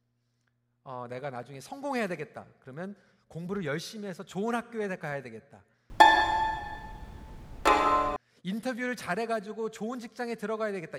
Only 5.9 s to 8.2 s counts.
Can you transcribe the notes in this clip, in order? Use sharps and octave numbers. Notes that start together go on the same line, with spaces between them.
G#5 A5
D3 G#3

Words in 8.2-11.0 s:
인터뷰를 잘해가지고 좋은 직장에 들어가야 되겠다.